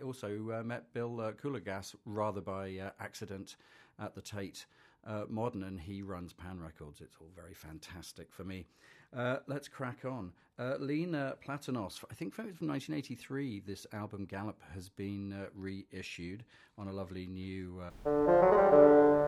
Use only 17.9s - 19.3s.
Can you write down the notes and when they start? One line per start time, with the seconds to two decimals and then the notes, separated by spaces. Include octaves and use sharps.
18.05 D3
18.27 F3
18.42 F#3
18.52 G#3
18.57 G3
18.72 D3